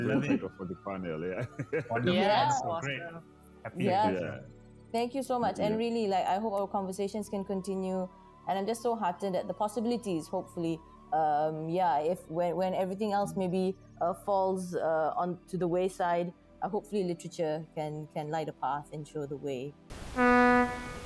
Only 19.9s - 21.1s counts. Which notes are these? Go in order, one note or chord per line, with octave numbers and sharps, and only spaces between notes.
B3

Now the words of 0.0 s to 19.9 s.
great title for the panel. Yeah. Wonderful. Yeah. So awesome. great. Happy yeah. yeah. Thank you so much, yeah. and really, like, I hope our conversations can continue. And I'm just so heartened at the possibilities, hopefully, um, yeah, if when, when everything else maybe uh, falls uh, onto the wayside, uh, hopefully literature can can light a path and show the way.